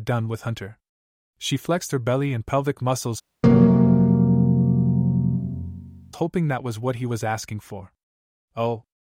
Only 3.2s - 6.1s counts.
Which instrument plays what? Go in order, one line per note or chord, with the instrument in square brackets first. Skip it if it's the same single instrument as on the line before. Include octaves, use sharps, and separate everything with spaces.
[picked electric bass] F2 C3 F#3 A#3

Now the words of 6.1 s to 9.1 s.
hoping that was what he was asking for. Oh,